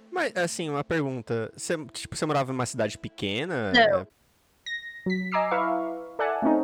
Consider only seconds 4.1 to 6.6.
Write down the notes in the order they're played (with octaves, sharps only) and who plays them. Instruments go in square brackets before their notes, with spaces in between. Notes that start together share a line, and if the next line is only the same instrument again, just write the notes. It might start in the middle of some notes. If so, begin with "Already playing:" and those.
[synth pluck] A#6
F#3 B6
D#5 G#5 A#5 D6 E6 C7
E4 B4 E5 F5 C#6
A4 D5 E5 F#5 G#5 A5
A3 C4 C#4 D#4